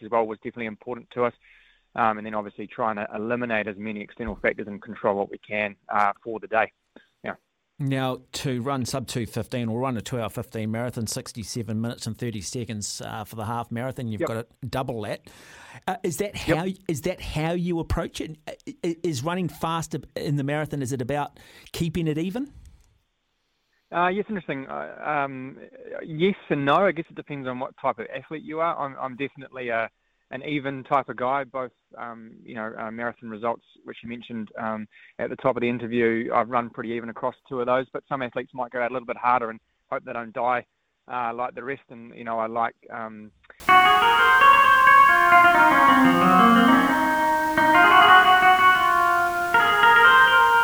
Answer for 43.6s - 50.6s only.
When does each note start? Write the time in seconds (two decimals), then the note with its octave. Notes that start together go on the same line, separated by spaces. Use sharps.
43.69 F#4
43.85 G#4
44.02 A#4
44.19 C5
44.41 C#5
44.53 C#5
44.64 C5
44.87 C#5
45.09 F4
45.32 F4
45.44 F4
45.55 D#4
45.71 C#4
45.88 C4
46.05 F3
46.21 F#3
46.39 A#3
46.56 C4
46.68 D#4
46.73 C#4
46.89 D#4
47.58 D#4
47.75 F4
47.84 G#4
47.91 F#4
48.01 G#4
48.08 F#4
48.25 F#4
48.42 F#4
48.59 F#4
48.75 F4
49.54 A#4
49.60 G#4
49.83 A#4
49.96 A#4
50.05 C5
50.27 A#4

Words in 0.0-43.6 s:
as well was definitely important to us. Um, and then obviously trying to eliminate as many external factors and control what we can uh, for the day. Yeah. Now, to run sub 215 or run a 2 hour 15 marathon, 67 minutes and 30 seconds uh, for the half marathon, you've yep. got to double that. Uh, is that how yep. is that how you approach it? Is running faster in the marathon? Is it about keeping it even? Uh, yes, interesting. Uh, um, yes and no. I guess it depends on what type of athlete you are. I'm, I'm definitely a, an even type of guy. Both, um, you know, uh, marathon results, which you mentioned um, at the top of the interview, I've run pretty even across two of those. But some athletes might go out a little bit harder and hope they don't die uh, like the rest. And you know, I like um,